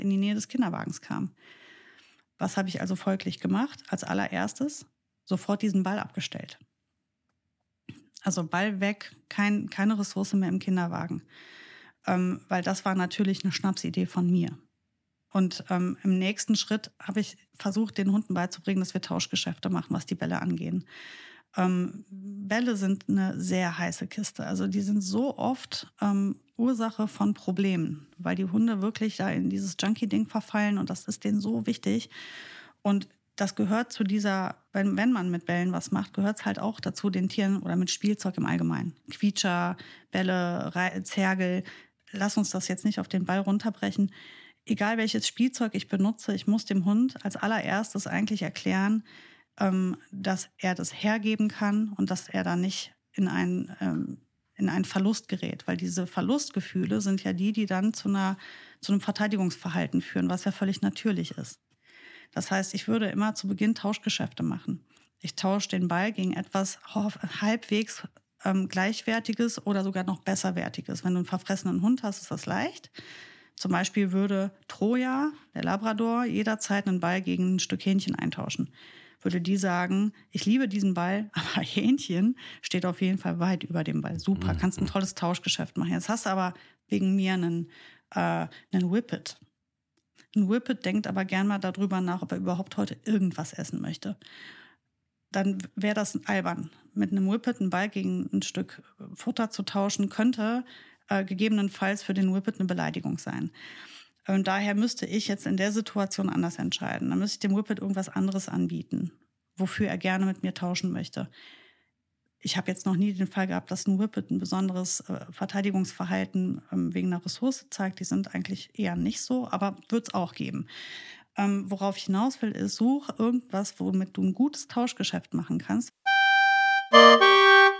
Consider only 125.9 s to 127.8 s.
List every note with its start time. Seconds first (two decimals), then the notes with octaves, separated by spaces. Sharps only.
126.07 G5
126.93 A#3 D5 D#5 C6
127.21 G4 G5 C#6